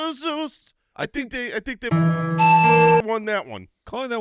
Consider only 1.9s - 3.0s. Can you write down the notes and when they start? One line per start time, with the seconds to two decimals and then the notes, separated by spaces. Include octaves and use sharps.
1.91 E3
2.39 A5
2.64 A#3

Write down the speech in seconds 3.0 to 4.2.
won that one. Calling that